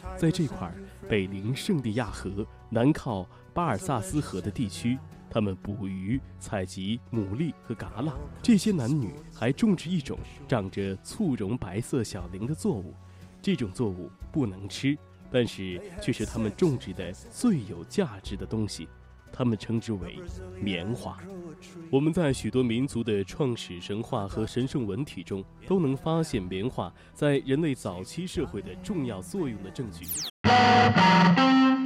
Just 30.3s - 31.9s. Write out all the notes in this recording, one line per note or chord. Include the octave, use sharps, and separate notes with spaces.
G#2 A#3 A#4 B4 F#5
F3 G3 F#5 A#5
C4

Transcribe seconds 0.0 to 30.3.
在这块北临圣地亚河、南靠巴尔萨斯河的地区，他们捕鱼、采集牡蛎和蛤蜊。这些男女还种植一种长着簇绒白色小鳞的作物。这种作物不能吃，但是却是他们种植的最有价值的东西。他们称之为棉花。我们在许多民族的创始神话和神圣文体中，都能发现棉花在人类早期社会的重要作用的证据。